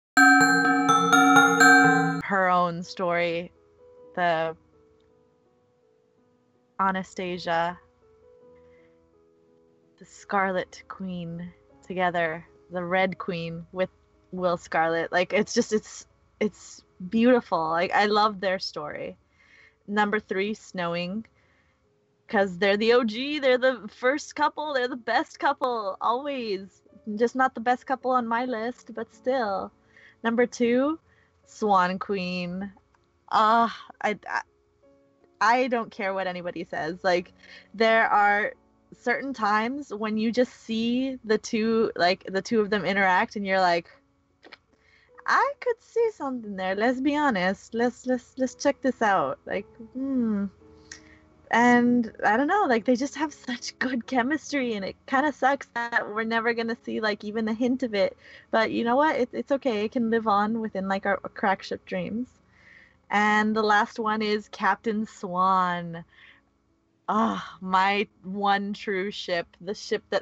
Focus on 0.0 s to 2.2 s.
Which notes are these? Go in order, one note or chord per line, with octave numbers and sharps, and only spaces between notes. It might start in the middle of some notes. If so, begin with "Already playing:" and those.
C#4 G6
F3 G6
C#4
F3 E6
C#4 F6
F3 F6
C#4 G6
E3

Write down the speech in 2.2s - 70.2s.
her own story, the Anastasia, the Scarlet Queen together, the Red Queen with Will Scarlet. Like it's just it's it's beautiful. Like I love their story. Number three, Snowing. Because they're the OG, they're the first couple, they're the best couple, always. Just not the best couple on my list, but still. Number two, Swan Queen. Ah, I, I, I don't care what anybody says. Like, there are certain times when you just see the two, like the two of them interact, and you're like, I could see something there. Let's be honest. Let's let's let's check this out. Like, hmm. And I don't know, like they just have such good chemistry, and it kind of sucks that we're never gonna see like even a hint of it. But you know what? It, it's okay. It can live on within like our, our crack ship dreams. And the last one is Captain Swan. Ah, my one true ship, the ship that